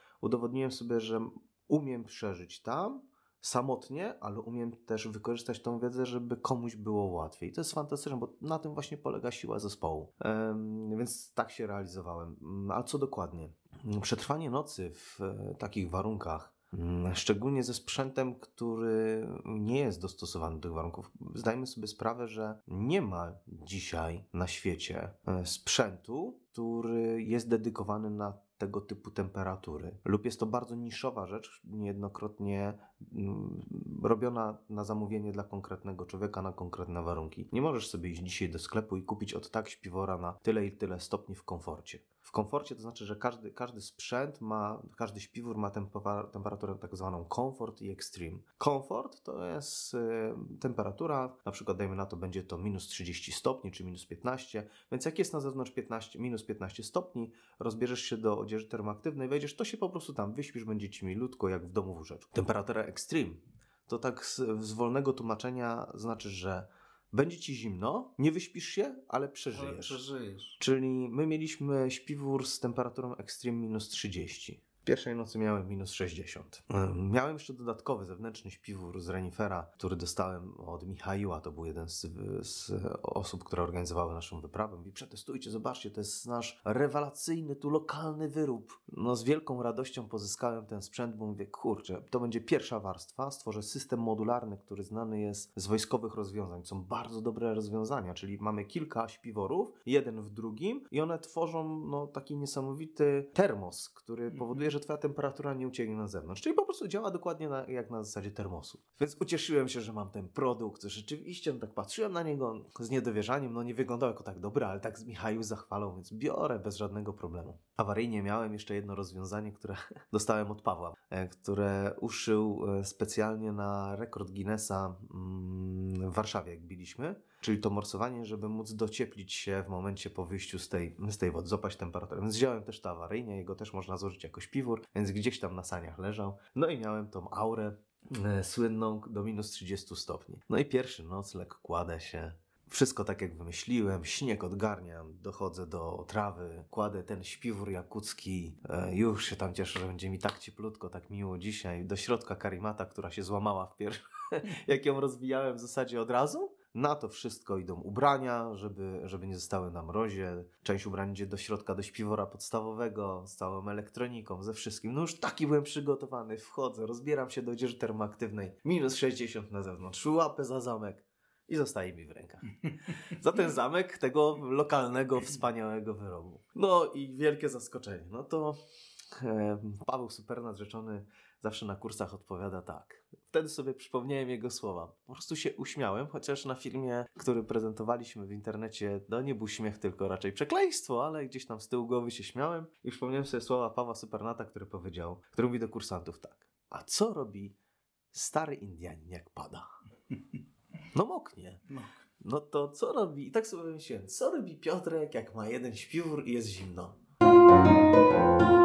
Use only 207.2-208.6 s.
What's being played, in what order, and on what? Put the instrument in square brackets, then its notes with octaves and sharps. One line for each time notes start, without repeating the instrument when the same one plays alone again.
[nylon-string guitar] F4
F#2
D#4
B4
F2
F4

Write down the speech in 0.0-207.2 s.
udowodniłem sobie, że umiem przeżyć tam samotnie, ale umiem też wykorzystać tą wiedzę, żeby komuś było łatwiej. To jest fantastyczne, bo na tym właśnie polega siła zespołu. więc tak się realizowałem. Mm, a co dokładnie? Przetrwanie nocy w e, takich warunkach mm, Szczególnie ze sprzętem, który nie jest dostosowany do tych warunków. Zdajmy sobie sprawę, że nie ma dzisiaj na świecie e, sprzętu, który jest dedykowany na tego typu temperatury. Lub jest to bardzo niszowa rzecz, niejednokrotnie mm, robiona na zamówienie dla konkretnego człowieka na konkretne warunki. Nie możesz sobie iść dzisiaj do sklepu i kupić od tak śpiwora na tyle i tyle stopni w komforcie. W komforcie to znaczy, że każdy, każdy sprzęt ma, każdy śpiwór ma temperaturę tak zwaną komfort i extreme. Komfort to jest y, temperatura, na przykład dajmy na to, będzie to minus 30 stopni czy minus 15, więc jak jest na zewnątrz 15, minus 15 stopni, rozbierzesz się do odzieży termoaktywnej, wejdziesz, to się po prostu tam wyśpisz, będzie ci milutko jak w domu w łóżeczku. Temperatura extreme to tak z, z wolnego tłumaczenia znaczy, że będzie ci zimno, nie wyśpisz się, ale przeżyjesz. Ale przeżyjesz. Czyli my mieliśmy śpiwór z temperaturą extreme minus 30. Pierwszej nocy miałem minus 60. Miałem jeszcze dodatkowy zewnętrzny śpiwór z renifera, który dostałem od Michaiła. To był jeden z, z osób, które organizowały naszą wyprawę. Mówi, przetestujcie, zobaczcie, to jest nasz rewelacyjny, tu lokalny wyrób. No z wielką radością pozyskałem ten sprzęt, bo mówię, kurczę, to będzie pierwsza warstwa. Stworzę system modularny, który znany jest z wojskowych rozwiązań. Są bardzo dobre rozwiązania, czyli mamy kilka śpiworów, jeden w drugim i one tworzą no, taki niesamowity termos, który powoduje, że że twoja temperatura nie ucieknie na zewnątrz. Czyli po prostu działa dokładnie na, jak na zasadzie termosu. Więc ucieszyłem się, że mam ten produkt. Rzeczywiście, no tak patrzyłem na niego z niedowierzaniem. No nie wyglądał jako tak dobry, ale tak z Michał zachwalał, więc biorę bez żadnego problemu. Awaryjnie miałem jeszcze jedno rozwiązanie, które dostałem od Pawła, e, które uszył e, specjalnie na rekord Guinnessa mm, w Warszawie, jak biliśmy. Czyli to morsowanie, żeby móc docieplić się w momencie po wyjściu z tej, z tej wody, zopać temperaturę. Więc wziąłem też to awaryjnie, jego też można złożyć jako śpiwór, więc gdzieś tam na saniach leżał. No i miałem tą aurę e, słynną do minus 30 stopni. No i pierwszy nocleg kładę się, wszystko tak jak wymyśliłem, śnieg odgarniam, dochodzę do trawy, kładę ten śpiwór jakucki, e, już się tam cieszę, że będzie mi tak cieplutko, tak miło dzisiaj. Do środka karimata, która się złamała w pierwszym, jak ją rozwijałem w zasadzie od razu. Na to wszystko idą ubrania, żeby, żeby nie zostały na mrozie. Część ubrań idzie do środka, do śpiwora podstawowego, z całą elektroniką, ze wszystkim. No już taki byłem przygotowany, wchodzę, rozbieram się do odzieży termoaktywnej. Minus 60 na zewnątrz, łapę za zamek i zostaje mi w rękach. Za ten zamek tego lokalnego, wspaniałego wyrobu. No i wielkie zaskoczenie. No to e, Paweł Supernadrzeczony zawsze na kursach odpowiada tak. Wtedy sobie przypomniałem jego słowa. Po prostu się uśmiałem, chociaż na filmie, który prezentowaliśmy w internecie, no nie był śmiech, tylko raczej przekleństwo, ale gdzieś tam z tyłu głowy się śmiałem i przypomniałem sobie słowa Pawła Supernata, który powiedział, który mówi do kursantów tak. A co robi stary Indianin, jak pada? No moknie. No to co robi? I tak sobie myślałem, co robi Piotrek, jak ma jeden śpiwór i jest zimno?